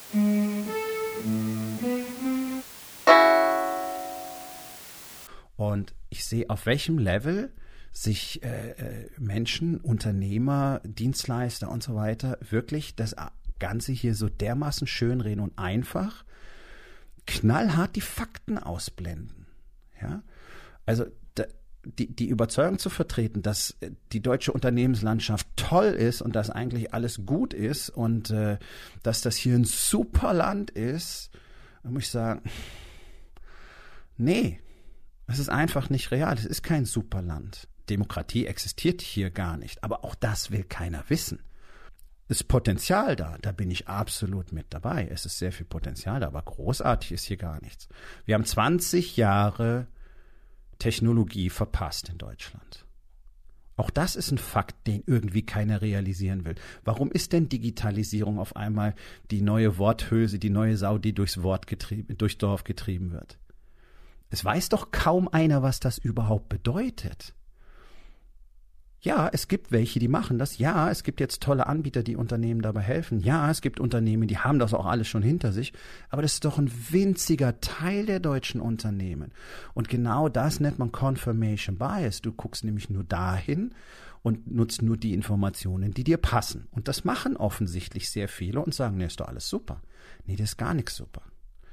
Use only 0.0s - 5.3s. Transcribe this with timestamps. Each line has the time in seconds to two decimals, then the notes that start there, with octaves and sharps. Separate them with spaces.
0.11 G#3
0.68 A4
1.22 A2
1.81 B3
2.19 C4
3.07 C#3 E4 F#4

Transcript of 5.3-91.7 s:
Und ich sehe, auf welchem Level sich äh, äh, Menschen, Unternehmer, Dienstleister und so weiter wirklich das Ganze hier so dermaßen schönreden und einfach knallhart die Fakten ausblenden. Ja, also da, die, die Überzeugung zu vertreten, dass äh, die deutsche Unternehmenslandschaft toll ist und dass eigentlich alles gut ist und äh, dass das hier ein super Land ist, muss ich sagen, nee, es ist einfach nicht real. Es ist kein Superland. Demokratie existiert hier gar nicht. Aber auch das will keiner wissen. Das Potenzial da, da bin ich absolut mit dabei. Es ist sehr viel Potenzial da, aber großartig ist hier gar nichts. Wir haben 20 Jahre Technologie verpasst in Deutschland. Auch das ist ein Fakt, den irgendwie keiner realisieren will. Warum ist denn Digitalisierung auf einmal die neue Worthülse, die neue Sau, die durchs Wort getrieben, durchs Dorf getrieben wird? Es weiß doch kaum einer, was das überhaupt bedeutet. Ja, es gibt welche, die machen das. Ja, es gibt jetzt tolle Anbieter, die Unternehmen dabei helfen. Ja, es gibt Unternehmen, die haben das auch alles schon hinter sich. Aber das ist doch ein winziger Teil der deutschen Unternehmen. Und genau das nennt man Confirmation Bias. Du guckst nämlich nur dahin und nutzt nur die Informationen, die dir passen. Und das machen offensichtlich sehr viele und sagen, nee, ist doch alles super. Nee, das ist gar nichts super.